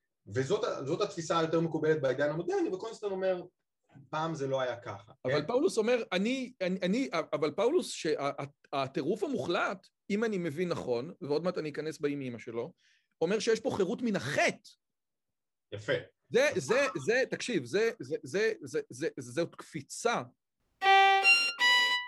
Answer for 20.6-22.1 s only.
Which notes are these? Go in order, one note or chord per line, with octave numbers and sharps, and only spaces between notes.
G4
F6
B5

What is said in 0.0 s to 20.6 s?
וזאת התפיסה היותר מקובלת בעידן המודרני, וקונסטנט אומר, פעם זה לא היה ככה. אבל כן? פאולוס אומר, אני, אני, אני, אבל פאולוס, שהטירוף המוחלט, אם אני מבין נכון, ועוד מעט אני אכנס באימא שלו, אומר שיש פה חירות מן החטא. יפה. זה, זה, זה, תקשיב, זה, זה, זה, זה, זה, זאת קפיצה